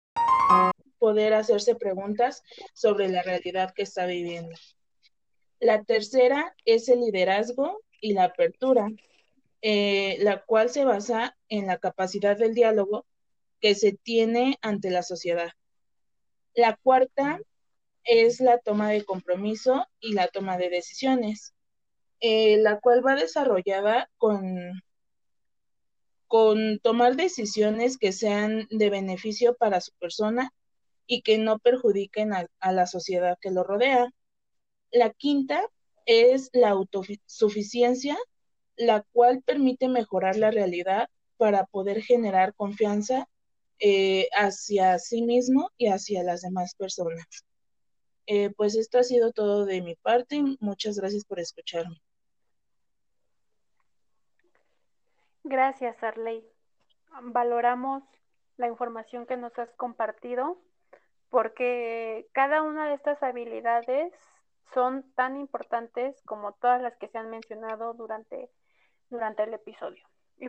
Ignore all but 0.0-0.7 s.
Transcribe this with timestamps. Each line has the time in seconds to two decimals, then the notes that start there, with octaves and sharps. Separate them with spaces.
0.16 A#5
0.28 C6
0.40 C#6
0.49 F#3 C6 D#6